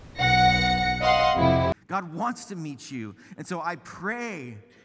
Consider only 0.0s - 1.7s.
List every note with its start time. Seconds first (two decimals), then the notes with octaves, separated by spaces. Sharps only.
0.18 B1 F#5 A#6 C#7
1.02 D#5 F5 F#5 C6
1.36 F2 C3 E4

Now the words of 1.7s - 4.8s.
God wants to meet you. And so I pray